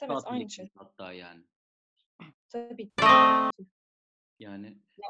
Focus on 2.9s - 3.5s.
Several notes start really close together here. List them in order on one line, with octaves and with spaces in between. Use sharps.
D5 A3 D#5 C4